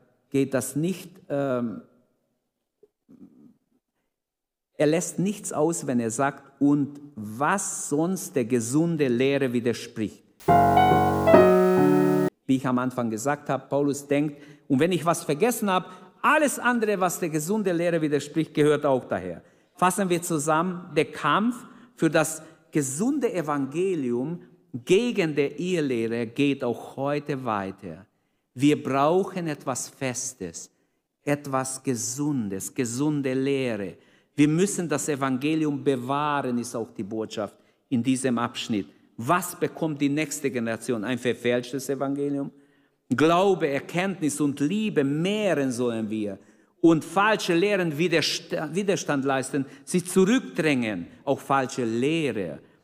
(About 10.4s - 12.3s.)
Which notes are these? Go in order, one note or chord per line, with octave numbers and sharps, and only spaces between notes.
F#1 F5
F#5
F#1
E5
F#3 D#5
D3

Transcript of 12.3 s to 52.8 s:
Wie ich am Anfang gesagt habe, Paulus denkt, und wenn ich was vergessen habe, alles andere, was der gesunde Lehre widerspricht, gehört auch daher. Fassen wir zusammen, der Kampf für das gesunde Evangelium gegen der Irrlehre geht auch heute weiter. Wir brauchen etwas Festes, etwas Gesundes, gesunde Lehre. Wir müssen das Evangelium bewahren, ist auch die Botschaft in diesem Abschnitt. Was bekommt die nächste Generation? Ein verfälschtes Evangelium? Glaube, Erkenntnis und Liebe mehren sollen wir und falsche Lehren Widerstand leisten, sich zurückdrängen, auch falsche Lehre.